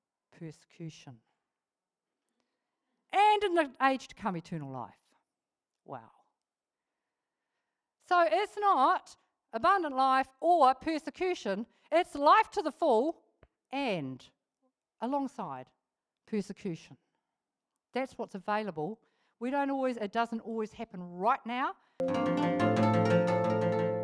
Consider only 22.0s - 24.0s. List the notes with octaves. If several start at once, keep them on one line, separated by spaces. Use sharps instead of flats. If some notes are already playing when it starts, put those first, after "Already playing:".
Already playing: F3 C4
G2
A#3
F3
D4
F3
A2 F4
A2
A4
F3
F3 A#4
A2 A4
A2
A#4
F3
A4
F3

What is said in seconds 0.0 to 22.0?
persecution and in the age to come, eternal life. Wow. So it's not abundant life or persecution, it's life to the full and alongside persecution. That's what's available. We don't always, it doesn't always happen right now,